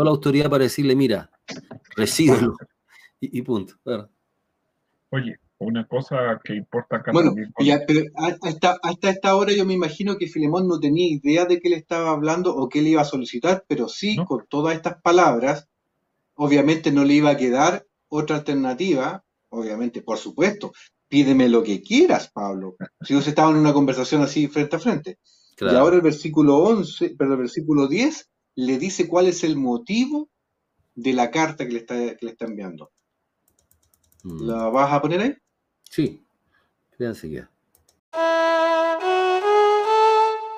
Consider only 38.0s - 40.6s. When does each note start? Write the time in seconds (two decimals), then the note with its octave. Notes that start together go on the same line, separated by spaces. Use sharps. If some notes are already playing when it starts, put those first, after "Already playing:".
38.16 E4
39.02 F#4
39.45 G#4
39.88 A4